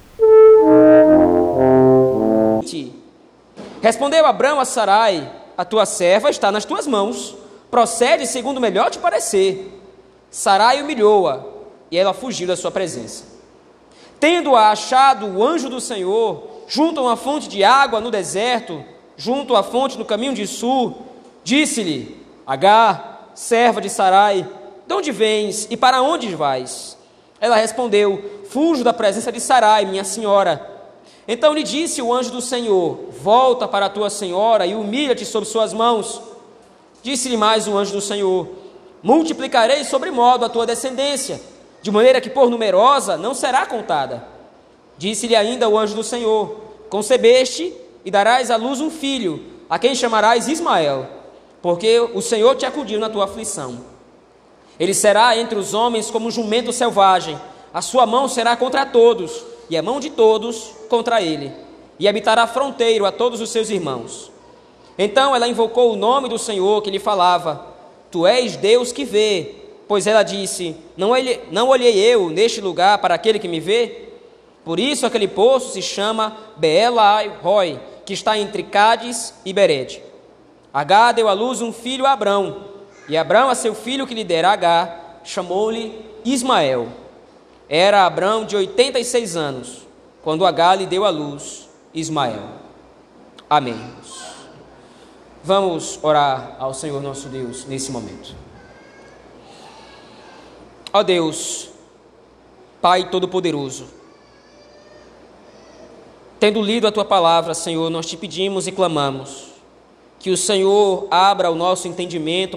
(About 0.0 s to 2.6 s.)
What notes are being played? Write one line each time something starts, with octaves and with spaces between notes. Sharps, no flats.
A4
D#4
F2
C3
A2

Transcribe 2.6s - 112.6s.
e ti. Respondeu Abrão a Sarai: a tua serva está nas tuas mãos. Procede segundo melhor te parecer. Sarai humilhou-a, e ela fugiu da sua presença. Tendo-a achado o anjo do Senhor, junto a uma fonte de água no deserto, junto à fonte no caminho de sul, disse-lhe: Agar, serva de Sarai, de onde vens e para onde vais? Ela respondeu: Fujo da presença de Sarai, minha senhora. Então lhe disse o anjo do Senhor: Volta para a tua senhora e humilha-te sob suas mãos. Disse-lhe mais o anjo do Senhor: Multiplicarei sobremodo a tua descendência, de maneira que por numerosa não será contada. Disse-lhe ainda o anjo do Senhor: Concebeste e darás à luz um filho, a quem chamarás Ismael, porque o Senhor te acudiu na tua aflição. Ele será entre os homens como um jumento selvagem, a sua mão será contra todos e a mão de todos contra ele, e habitará fronteiro a todos os seus irmãos. Então ela invocou o nome do Senhor que lhe falava: Tu és Deus que vê. Pois ela disse: Não olhei, não olhei eu neste lugar para aquele que me vê? Por isso aquele poço se chama Beelai-Roi, que está entre Cádiz e Bered. Agá deu à luz um filho a Abrão, e Abrão a seu filho que lhe dera Agá, chamou-lhe Ismael. Era Abraão de 86 anos, quando Agar lhe deu à luz Ismael. Amém. Vamos orar ao Senhor nosso Deus nesse momento. Ó Deus, Pai Todo-Poderoso, tendo lido a tua palavra, Senhor, nós te pedimos e clamamos que o Senhor abra o nosso entendimento